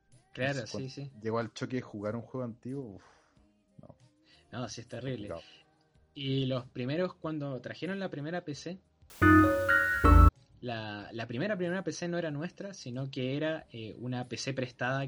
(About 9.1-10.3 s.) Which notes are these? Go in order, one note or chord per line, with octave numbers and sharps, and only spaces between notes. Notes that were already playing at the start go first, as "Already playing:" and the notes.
F#2 D#4 F4 D#6 F#6 A6
C#5
F6 F#6 G#6 A#6
A1 E2 D4 A#4 C#6 E6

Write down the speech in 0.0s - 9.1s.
claro, sí, sí. Llegó al choque de jugar un juego antiguo, uf, No, sí es terrible. Y los primeros, cuando trajeron la primera PC,